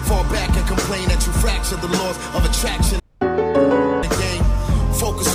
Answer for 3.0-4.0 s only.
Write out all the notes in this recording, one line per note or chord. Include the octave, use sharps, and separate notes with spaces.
E2 F#4
A4
C#3 G#3 D4 C#5
B4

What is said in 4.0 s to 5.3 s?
again. Focus